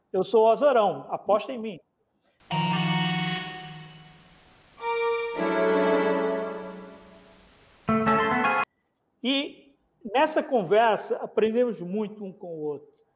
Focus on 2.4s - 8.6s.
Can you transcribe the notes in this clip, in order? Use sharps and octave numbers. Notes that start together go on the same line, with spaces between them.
D#3 F3 F#4 A#4 F5
G3 F#4
A#4 D6
F#3 G#3 C#4 D4 E4 A4
A3
A3 C#4 A4
A4 C6
B3
G#4 C5 F5 G#5 C#6